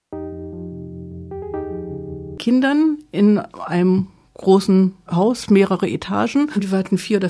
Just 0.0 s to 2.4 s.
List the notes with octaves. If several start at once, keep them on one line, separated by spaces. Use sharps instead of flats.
F2 D#4 G4
F2
F3
C3
F2
F2
D#2 G4
G#4
D#2 D#4 G4
F3
C#3
D#2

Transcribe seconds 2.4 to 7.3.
Kindern in einem großen Haus, mehrere Etagen. Die hatten vier oder